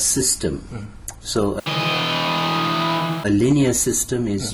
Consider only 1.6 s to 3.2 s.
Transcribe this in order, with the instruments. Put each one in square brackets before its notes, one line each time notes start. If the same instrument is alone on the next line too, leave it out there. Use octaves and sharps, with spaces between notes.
[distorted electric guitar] E3 D#5